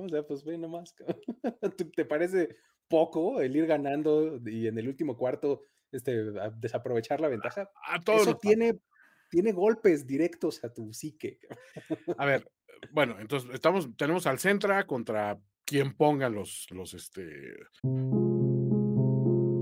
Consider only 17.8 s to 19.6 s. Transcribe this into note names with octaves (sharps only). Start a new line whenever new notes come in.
C3
F3 G#3
C3
F3 G#3
C3
F3 G#3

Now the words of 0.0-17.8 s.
O sea, pues ve nomás. ¿Te parece poco el ir ganando y en el último cuarto este, desaprovechar la ventaja? A, todos eso tiene, tiene golpes directos a tu psique. A ver, bueno, entonces estamos, tenemos al Centra contra quien ponga los, los, este,